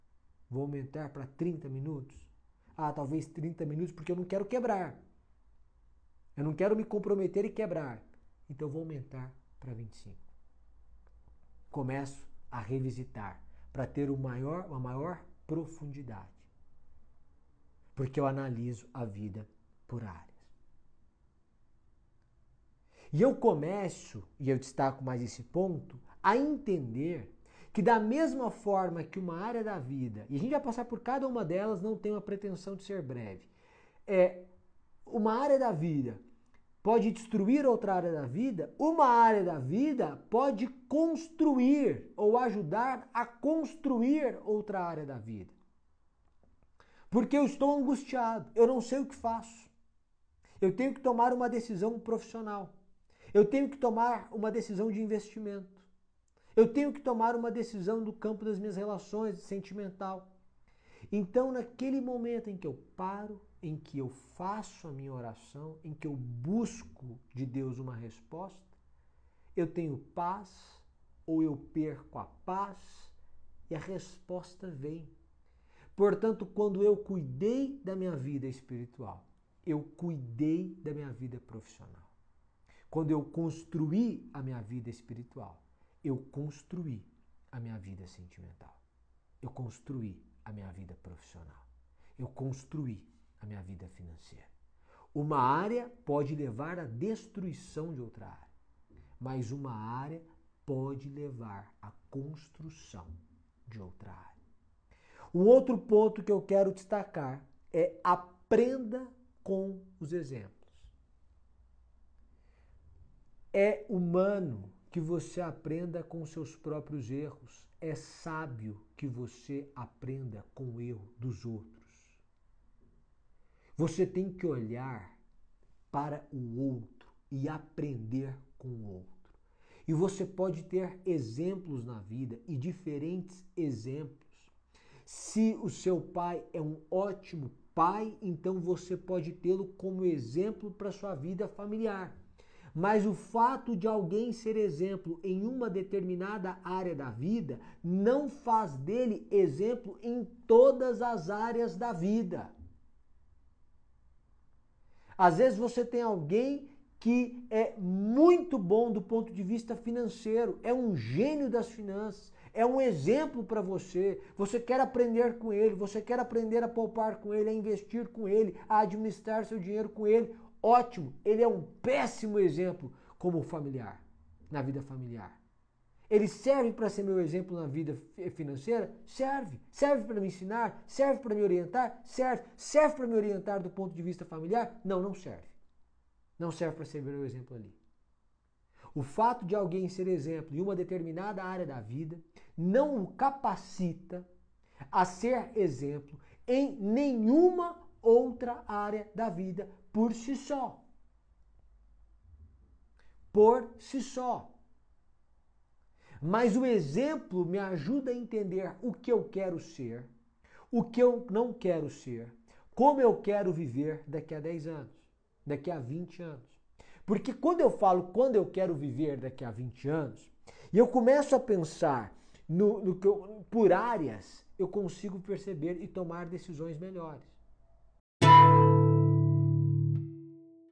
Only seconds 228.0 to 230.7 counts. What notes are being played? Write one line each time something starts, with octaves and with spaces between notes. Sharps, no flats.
A2 D3 E4 A4 B4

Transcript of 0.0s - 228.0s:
Vou aumentar para 30 minutos. Ah, talvez 30 minutos porque eu não quero quebrar. Eu não quero me comprometer e quebrar. Então vou aumentar para 25. Começo a revisitar para ter o maior, uma maior profundidade. Porque eu analiso a vida por áreas. E eu começo, e eu destaco mais esse ponto, a entender que da mesma forma que uma área da vida, e a gente vai passar por cada uma delas, não tem uma pretensão de ser breve, é uma área da vida pode destruir outra área da vida, uma área da vida pode construir ou ajudar a construir outra área da vida. Porque eu estou angustiado, eu não sei o que faço. Eu tenho que tomar uma decisão profissional. Eu tenho que tomar uma decisão de investimento. Eu tenho que tomar uma decisão do campo das minhas relações, sentimental. Então, naquele momento em que eu paro em que eu faço a minha oração, em que eu busco de Deus uma resposta, eu tenho paz ou eu perco a paz e a resposta vem. Portanto, quando eu cuidei da minha vida espiritual, eu cuidei da minha vida profissional. Quando eu construí a minha vida espiritual, eu construí a minha vida sentimental. Eu construí a minha vida profissional. Eu construí a minha vida financeira. Uma área pode levar à destruição de outra área, mas uma área pode levar à construção de outra área. Um outro ponto que eu quero destacar é aprenda com os exemplos. É humano que você aprenda com seus próprios erros. É sábio que você aprenda com o erro dos outros. Você tem que olhar para o outro e aprender com o outro. E você pode ter exemplos na vida e diferentes exemplos. Se o seu pai é um ótimo pai, então você pode tê-lo como exemplo para sua vida familiar. Mas o fato de alguém ser exemplo em uma determinada área da vida não faz dele exemplo em todas as áreas da vida. Às vezes você tem alguém que é muito bom do ponto de vista financeiro, é um gênio das finanças, é um exemplo para você. Você quer aprender com ele, você quer aprender a poupar com ele, a investir com ele, a administrar seu dinheiro com ele. Ótimo, ele é um péssimo exemplo como familiar, na vida familiar. Ele serve para ser meu exemplo na vida financeira? Serve. Serve para me ensinar? Serve para me orientar? Serve. Serve para me orientar do ponto de vista familiar? Não, não serve. Não serve para ser meu exemplo ali. O fato de alguém ser exemplo em uma determinada área da vida não o capacita a ser exemplo em nenhuma outra área da vida por si só. Por si só. Mas o exemplo me ajuda a entender o que eu quero ser, o que eu não quero ser, como eu quero viver daqui a 10 anos, daqui a 20 anos. Porque quando eu falo quando eu quero viver daqui a 20 anos, e eu começo a pensar no, no que eu, por áreas, eu consigo perceber e tomar decisões melhores.